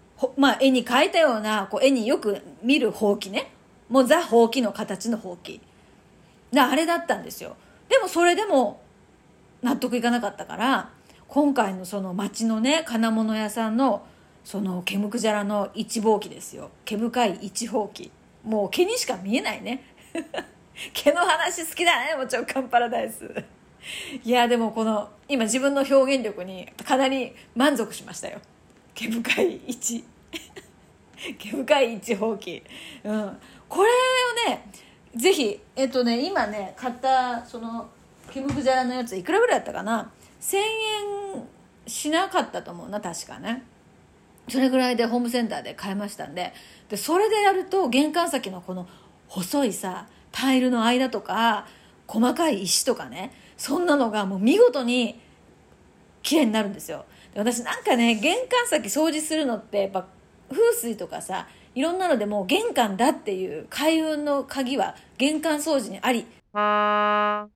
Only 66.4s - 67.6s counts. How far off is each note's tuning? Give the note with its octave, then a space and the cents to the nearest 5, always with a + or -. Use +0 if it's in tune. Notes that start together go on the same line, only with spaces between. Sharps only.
G#3 +10